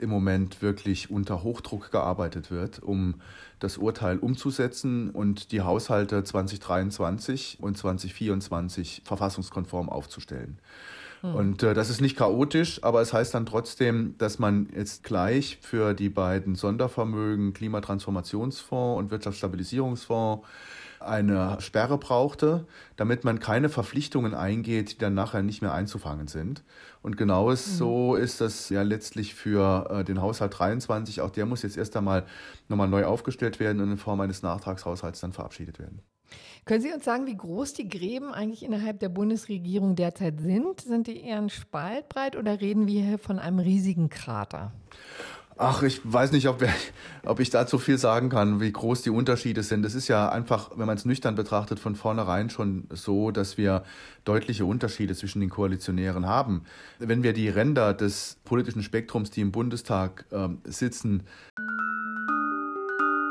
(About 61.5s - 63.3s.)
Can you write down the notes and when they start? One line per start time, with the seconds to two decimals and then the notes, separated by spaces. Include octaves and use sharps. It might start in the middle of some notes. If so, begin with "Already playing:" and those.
61.57 A3 F#6
61.68 F6
61.79 A3 E6 F#6
62.05 A3
62.16 F#6
62.28 D4 D#6 F6
62.51 G4
62.76 G4
62.89 F#6
62.99 D4 D#6 F6